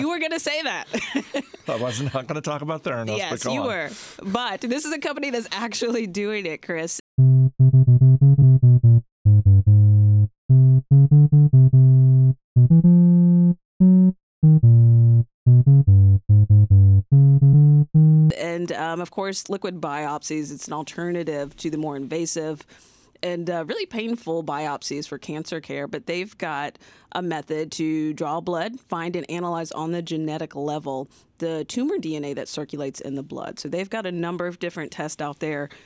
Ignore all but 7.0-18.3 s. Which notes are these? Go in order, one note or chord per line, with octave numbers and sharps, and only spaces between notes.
C3
C3
C3
B2
C3
C#3
C#3
C3
B2
A#2
G#2
G2
G#2
C3
C#3
D3
D3
C3
C3
B2
E3
F3
F#3
D#3
A#2
B2
C#3
G2
G#2
G#2
G2
C#3
C#3
D3
D#3